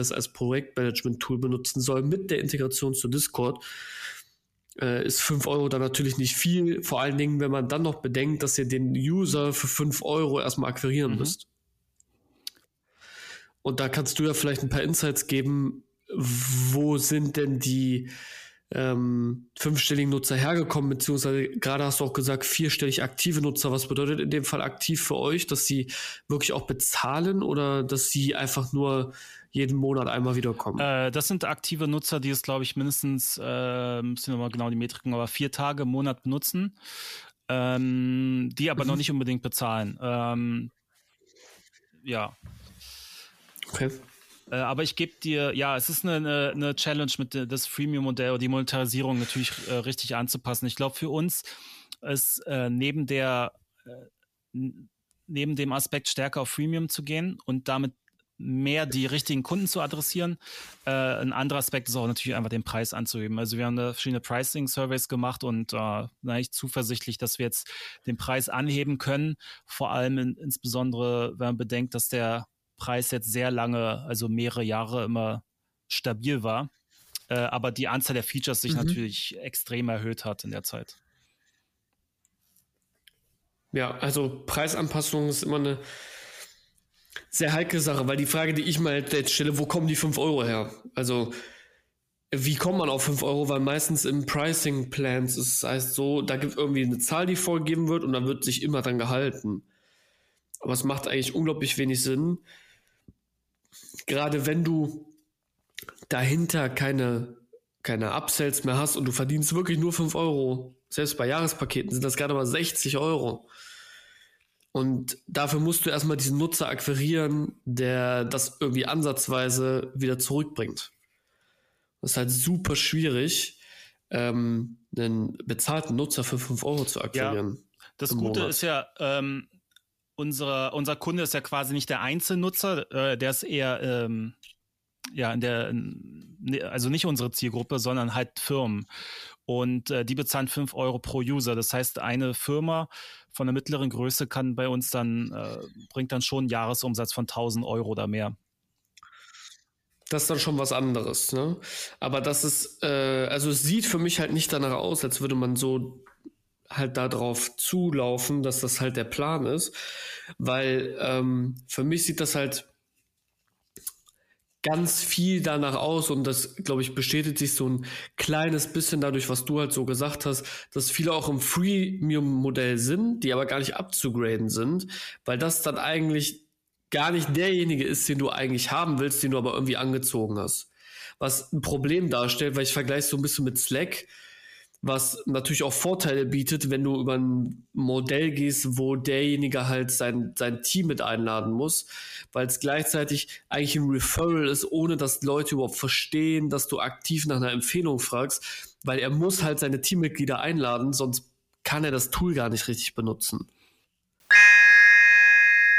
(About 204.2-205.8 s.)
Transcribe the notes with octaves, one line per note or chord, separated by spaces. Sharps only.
G#6 A#6 C7 D#7